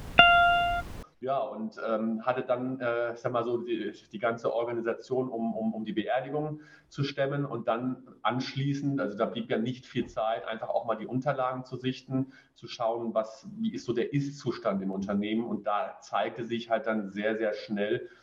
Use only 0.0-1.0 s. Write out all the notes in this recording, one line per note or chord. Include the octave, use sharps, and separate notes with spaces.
F5